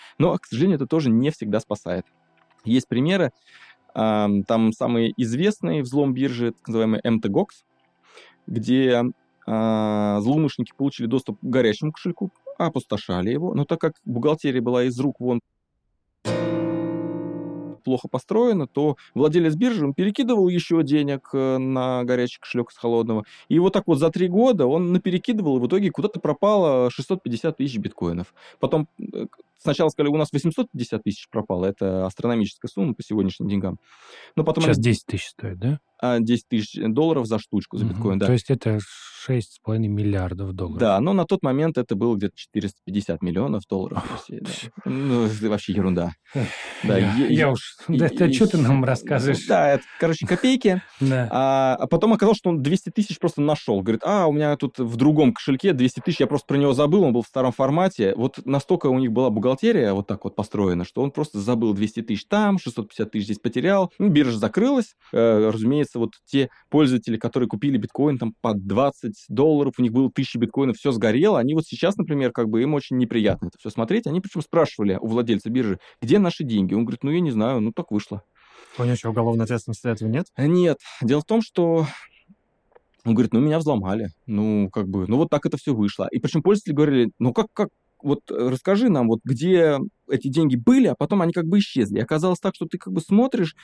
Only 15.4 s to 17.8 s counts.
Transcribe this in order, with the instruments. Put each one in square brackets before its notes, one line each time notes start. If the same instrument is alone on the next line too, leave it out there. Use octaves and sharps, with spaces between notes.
[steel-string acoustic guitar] A#2 E3 F3 D4 D#4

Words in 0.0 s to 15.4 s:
Но, к сожалению, это тоже не всегда спасает. Есть примеры, ам, там самый известный взлом биржи, так называемый MTGOX, где а, злоумышленники получили доступ к горячему кошельку, опустошали его. Но так как бухгалтерия была из рук вон